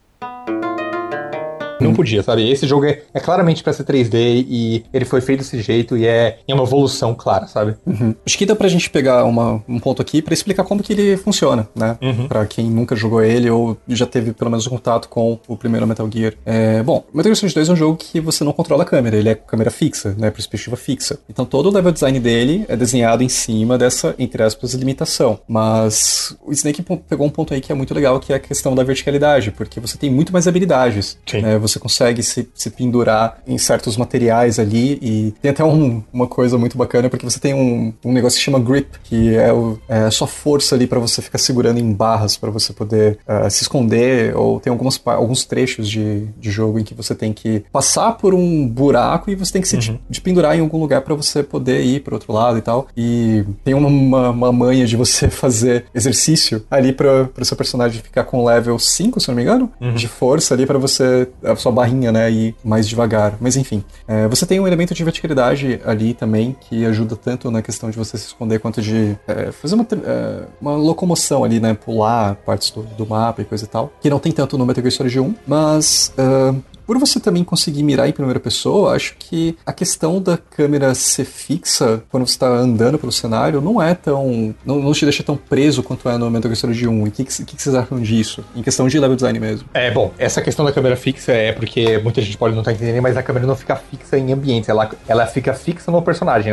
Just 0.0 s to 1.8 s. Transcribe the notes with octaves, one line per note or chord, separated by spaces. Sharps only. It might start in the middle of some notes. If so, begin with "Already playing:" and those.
B3
A2
F4
D#5
F4
D3
D#3
D4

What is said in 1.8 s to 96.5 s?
não podia, sabe? Esse jogo é, é claramente para ser 3D e ele foi feito desse jeito e é, é uma evolução clara, sabe? Uhum. Acho que dá pra gente pegar uma, um ponto aqui para explicar como que ele funciona, né? Uhum. Pra quem nunca jogou ele ou já teve pelo menos um contato com o primeiro Metal Gear. É, bom, Metal Gear Solid 2 é um jogo que você não controla a câmera, ele é câmera fixa, né, perspectiva fixa. Então todo o level design dele é desenhado em cima dessa, entre aspas, limitação. Mas o Snake pegou um ponto aí que é muito legal, que é a questão da verticalidade, porque você tem muito mais habilidades. Né, você consegue se, se pendurar em certos materiais ali e tem até um, uma coisa muito bacana, porque você tem um, um negócio que chama grip, que é, o, é a sua força ali para você ficar segurando em barras para você poder uh, se esconder, ou tem algumas, alguns trechos de, de jogo em que você tem que passar por um buraco e você tem que se uhum. de pendurar em algum lugar para você poder ir para outro lado e tal. E tem uma, uma, uma manha de você fazer exercício ali para o seu personagem ficar com level 5, se não me engano, uhum. de força ali para você, a sua barrinha, né, ir mais devagar. Mas enfim, é, você tem um elemento de verticalidade ali também que ajuda tanto na questão de você se esconder quanto de é, fazer uma, é, uma locomoção ali, né, pular partes do, do mapa e coisa e tal, que não tem tanto no Metal Gear Solid 1, mas uh, por você também conseguir mirar em primeira pessoa, acho que a questão da câmera ser fixa quando você está andando pelo cenário não é tão. não, não te deixa tão preso quanto é no Metal Gear Solid 1. E o que, que, que, vocês acham disso? Em questão de level design mesmo. É, bom, essa questão da câmera fixa é porque muita gente pode não estar tá entendendo, mas a câmera não fica fixa em ambientes, ela, ela fica fixa no personagem,